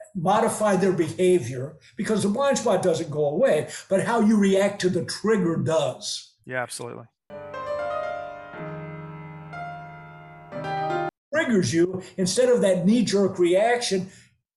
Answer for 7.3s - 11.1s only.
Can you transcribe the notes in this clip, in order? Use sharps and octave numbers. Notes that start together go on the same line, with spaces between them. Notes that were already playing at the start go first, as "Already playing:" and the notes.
Already playing: G2 D3 G#3 D5
C5
D5
F5
D#5
F5
F2 D#3 G#3
F5
C3 D#3 G3 D5
G4
D#4
F4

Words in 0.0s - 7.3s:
modify their behavior because the blind spot doesn't go away, but how you react to the trigger does. Yeah, absolutely.